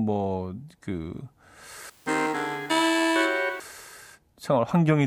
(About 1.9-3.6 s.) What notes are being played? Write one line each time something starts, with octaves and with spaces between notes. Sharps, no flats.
D#3 C4 G4
D3 G#4
E4 A5
F#4 G4 C#5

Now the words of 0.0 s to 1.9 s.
뭐그